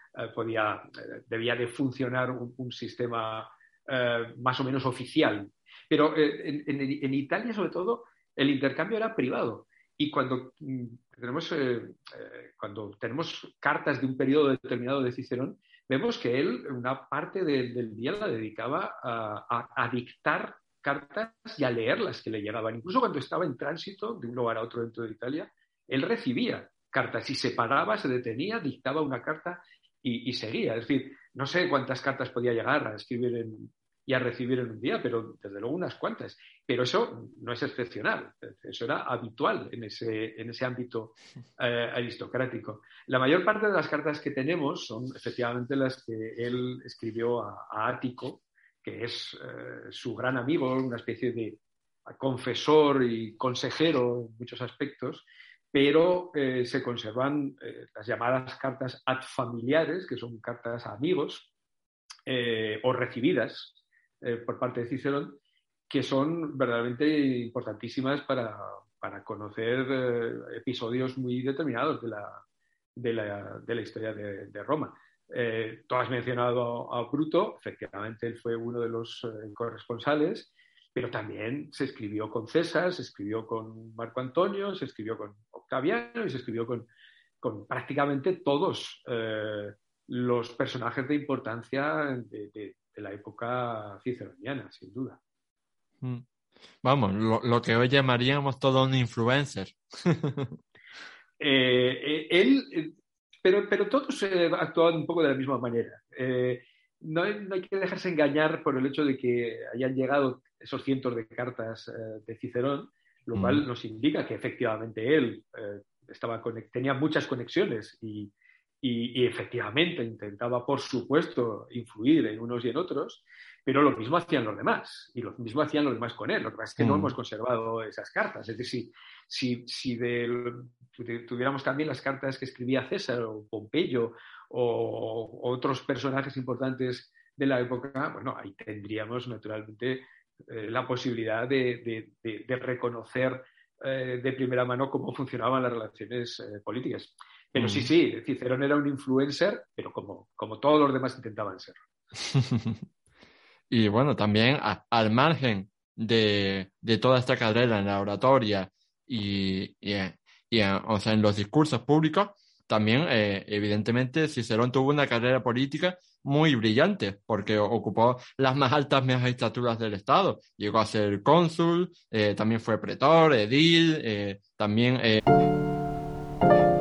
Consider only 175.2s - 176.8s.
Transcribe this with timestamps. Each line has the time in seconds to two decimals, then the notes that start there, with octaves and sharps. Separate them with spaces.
175.27 D3 F#3 A3 F5
176.41 D3 F3 G#3 F5
176.50 D5
176.59 F5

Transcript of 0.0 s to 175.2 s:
podía, debía de funcionar un sistema eh, más o menos oficial. Pero eh, en, Italia, sobre todo, el intercambio era privado. Y cuando mm, tenemos, eh, cuando tenemos cartas de un periodo determinado de Cicerón, vemos que él una parte del día la dedicaba a, dictar cartas y a leer las que le llegaban. Incluso cuando estaba en tránsito de un lugar a otro dentro de Italia, él recibía cartas y se paraba, se detenía, dictaba una carta y, y, seguía. Es decir, no sé cuántas cartas podía llegar a escribir en, y a recibir en un día, pero desde luego unas cuantas. Pero eso no es excepcional, eso era habitual en ese, en ese ámbito eh, aristocrático. La mayor parte de las cartas que tenemos son efectivamente las que él escribió a, Ático, que es eh, su gran amigo, una especie de confesor y consejero en muchos aspectos, pero eh, se conservan las llamadas cartas ad familiares, que son cartas a amigos, o recibidas eh, por parte de Cicerón, que son verdaderamente importantísimas para, para conocer eh, episodios muy determinados de la, de la, de la historia de, Roma. Eh, tú has mencionado a, Bruto, efectivamente él fue uno de los corresponsales, pero también se escribió con César, se escribió con Marco Antonio, se escribió con Octaviano y se escribió con, con prácticamente todos los personajes de importancia de, de la época ciceroniana, sin duda. Mm. Vamos, lo, que hoy llamaríamos todo un influencer. Eh, eh, él, eh, pero, pero todos actuaban un poco de la misma manera. No hay, que dejarse engañar por el hecho de que hayan llegado esos cientos de cartas de Cicerón, lo cual mm. nos indica que efectivamente él estaba tenía muchas conexiones y, y, efectivamente intentaba, por supuesto, influir en unos y en otros, pero lo mismo hacían los demás y lo mismo hacían los demás con él. Lo que pasa es que no mm. hemos conservado esas cartas. Es decir, si, si tuviéramos también las cartas que escribía César o Pompeyo o, otros personajes importantes de la época, bueno, ahí tendríamos naturalmente eh, la posibilidad de, reconocer eh, de primera mano cómo funcionaban las relaciones eh, políticas. Pero sí, mm. sí, Cicerón era un influencer, pero como, como todos los demás intentaban ser. y bueno, también al margen de, de, toda esta carrera en la oratoria y, y, y o sea, en los discursos públicos, también eh, evidentemente Cicerón tuvo una carrera política muy brillante porque ocupó las más altas magistraturas del Estado. Llegó a ser cónsul, eh, también fue pretor, edil, eh, también